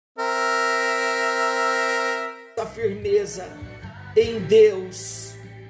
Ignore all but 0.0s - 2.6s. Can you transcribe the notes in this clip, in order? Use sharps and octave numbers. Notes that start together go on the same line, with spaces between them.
C4 A#4 E5